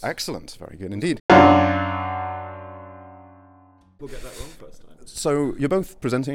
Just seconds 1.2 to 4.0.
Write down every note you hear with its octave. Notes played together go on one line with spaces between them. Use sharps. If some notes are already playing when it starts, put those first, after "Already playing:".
F#2 F#3 D4 F4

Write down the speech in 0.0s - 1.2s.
Excellent. Very good indeed.